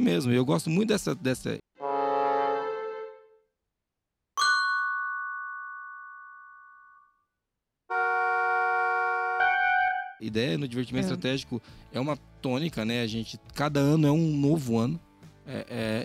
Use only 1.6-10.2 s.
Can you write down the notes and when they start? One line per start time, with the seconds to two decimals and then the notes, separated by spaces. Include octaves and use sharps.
1.81 C#3 A4 C5
4.37 C#6 D6 F#6
7.90 F#4 A#4
9.40 F#5 G5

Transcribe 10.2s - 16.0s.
ideia no divertimento é. estratégico. É uma tônica, né? A gente, cada ano é um novo ano. É,